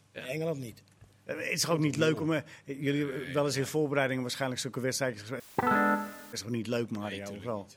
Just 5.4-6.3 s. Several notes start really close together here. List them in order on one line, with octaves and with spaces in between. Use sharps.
G4 B3 A4 G#3 D4